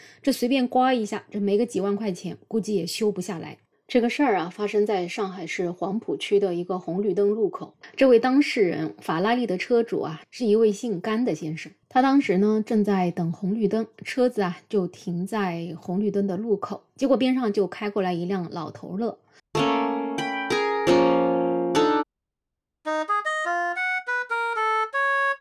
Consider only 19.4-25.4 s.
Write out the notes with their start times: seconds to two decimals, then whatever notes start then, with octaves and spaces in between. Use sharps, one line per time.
19.55 A3 A#3 C#4
20.18 G5 B5
20.50 G#4 A#4
20.87 F3 A#3 C#4
21.75 D4 D#4 A4
22.86 D#4
23.09 G#4
23.25 D#5
23.46 F4
23.76 F#5
24.08 B4
24.30 A#4
24.56 A4
24.94 C#5